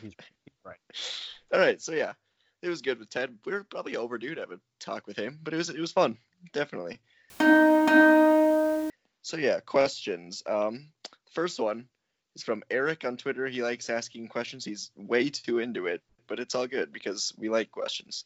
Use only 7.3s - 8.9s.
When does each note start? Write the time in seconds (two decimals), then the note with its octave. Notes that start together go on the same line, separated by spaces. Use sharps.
7.40 D#4
7.87 D#4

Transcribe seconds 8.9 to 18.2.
So yeah, questions. Um, first one is from Eric on Twitter. He likes asking questions. He's way too into it, but it's all good because we like questions.